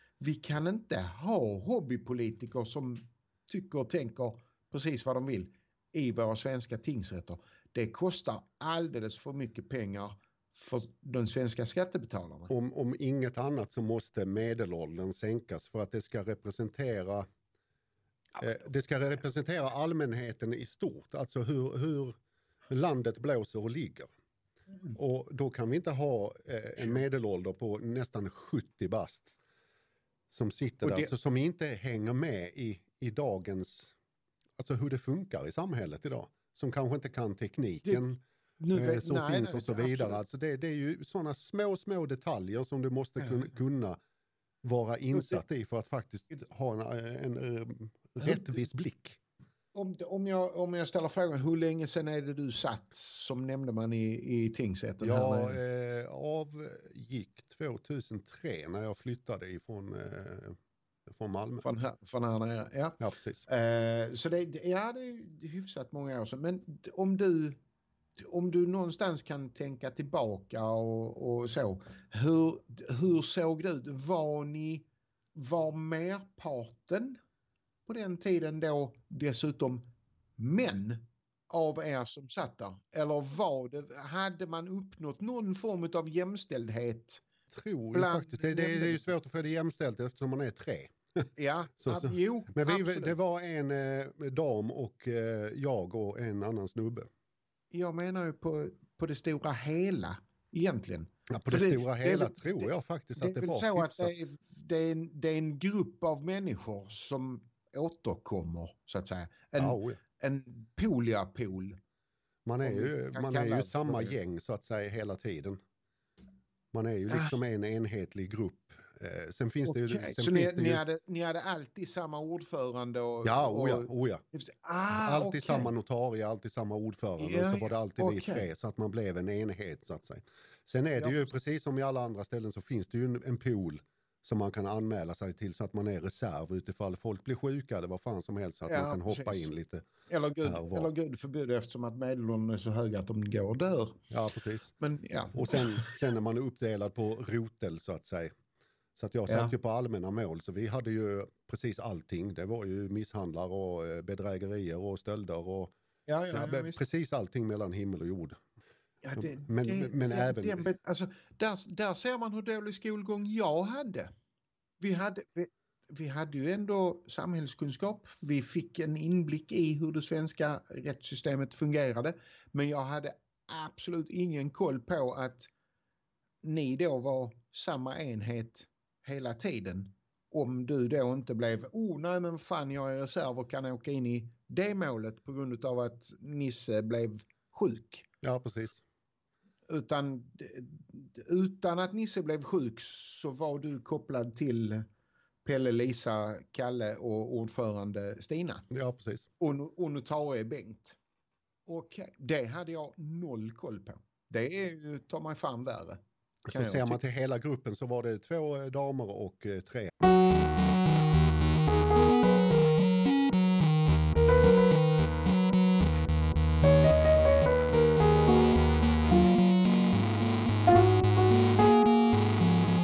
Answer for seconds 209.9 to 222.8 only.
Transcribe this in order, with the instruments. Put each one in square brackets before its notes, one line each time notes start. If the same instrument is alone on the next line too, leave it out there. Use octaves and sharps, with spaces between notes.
[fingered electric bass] F#3 [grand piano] F#4
[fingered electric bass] D#2
F#3
D#3
D#2
D#3
[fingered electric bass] D#2 [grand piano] G#4
[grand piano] G#4
[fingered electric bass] B3 [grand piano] A#4
[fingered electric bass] F#3 [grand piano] B4
[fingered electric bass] D#3 [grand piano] A#4
[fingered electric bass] F#3
C#4
F#3
D#3
D#2
[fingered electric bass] D#2 [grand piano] A#4
[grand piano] B4
[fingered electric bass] F#3 [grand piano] A#4
[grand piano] B4
[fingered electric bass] D#3
D#2
F#3
F#3
D#2
D#2
D#2
[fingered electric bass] D#3 [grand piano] C#5
[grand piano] D#5
[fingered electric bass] D#2
[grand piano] D#5
[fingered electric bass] D#3
[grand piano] C#5
[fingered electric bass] D#2 [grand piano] B4
[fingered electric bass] D#3 [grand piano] A#4
[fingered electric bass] D#2 [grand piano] G#4
[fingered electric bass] A#3 [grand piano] F#4
[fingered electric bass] D#2
A#3
[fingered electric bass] F#3 [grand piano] F4
[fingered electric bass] F#3
A#3
G#2
A#3
G#2
[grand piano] F4
[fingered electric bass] G#2 [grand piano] F#4
[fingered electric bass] G#2
[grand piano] F#4
[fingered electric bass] A#3
[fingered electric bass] A#3 [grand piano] G#4
[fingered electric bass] A#3
G#2
F3
F3